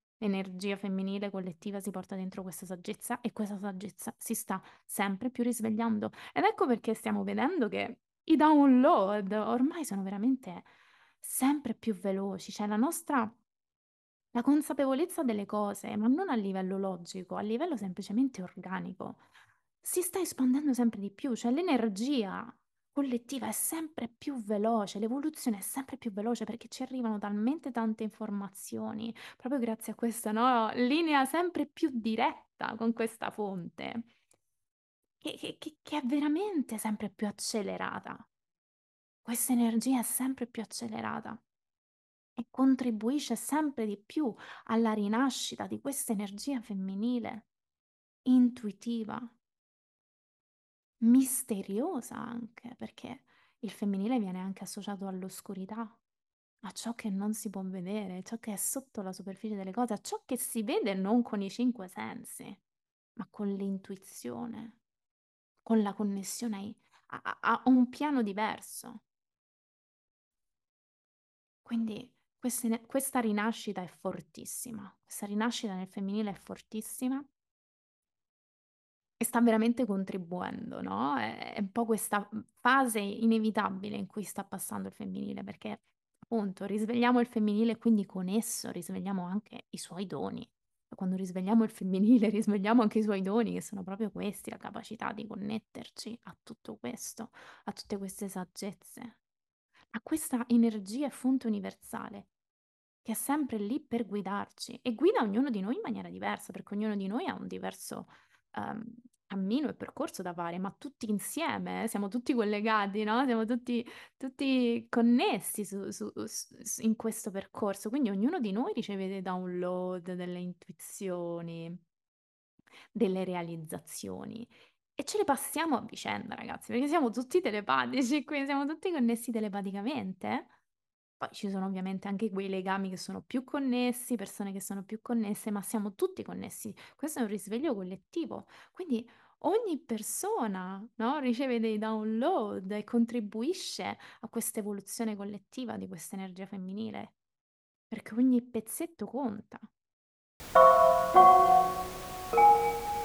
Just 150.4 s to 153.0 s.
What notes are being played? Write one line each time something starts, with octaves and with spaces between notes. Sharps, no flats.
C5 E5 F5 B5 C#6 E6
F#4 B4 C#5 F5 F#5 C#6
A#4 G#5